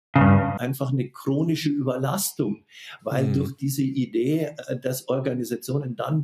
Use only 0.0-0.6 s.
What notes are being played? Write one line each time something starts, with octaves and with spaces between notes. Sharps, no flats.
E2 G2 C#3